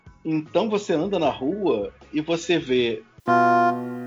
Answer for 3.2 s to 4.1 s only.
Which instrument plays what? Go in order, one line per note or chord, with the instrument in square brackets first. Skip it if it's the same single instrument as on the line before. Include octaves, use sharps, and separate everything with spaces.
[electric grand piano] B2 [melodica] F4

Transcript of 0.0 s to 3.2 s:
Então você anda na rua e você vê